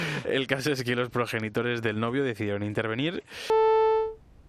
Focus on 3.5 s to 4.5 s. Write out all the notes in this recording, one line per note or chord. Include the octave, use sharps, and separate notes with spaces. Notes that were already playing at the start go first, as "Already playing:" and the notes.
Already playing: A4